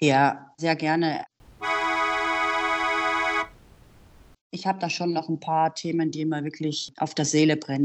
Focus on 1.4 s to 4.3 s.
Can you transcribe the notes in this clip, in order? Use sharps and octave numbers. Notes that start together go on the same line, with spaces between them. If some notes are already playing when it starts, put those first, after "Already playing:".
E4 G#4 F#5 B5 C#6 D#6